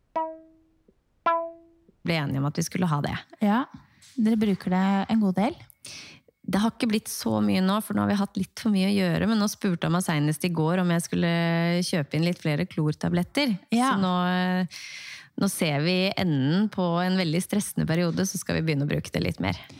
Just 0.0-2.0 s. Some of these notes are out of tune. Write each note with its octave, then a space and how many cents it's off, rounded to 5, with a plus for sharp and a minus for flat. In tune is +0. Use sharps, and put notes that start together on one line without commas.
E4 -45
E4 +20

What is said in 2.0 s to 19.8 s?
ble enige om at vi skulle ha det. ja. Dere bruker det en god del. Det har ikke blitt så mye nå, for nå har vi hatt litt for mye å gjøre. Men nå spurte han meg senest i går om jeg skulle kjøpe inn litt flere klortabletter. Ja. Så nå, eh, nå ser vi enden på en veldig stressende periode, så skal vi begynne å bruke det litt mer.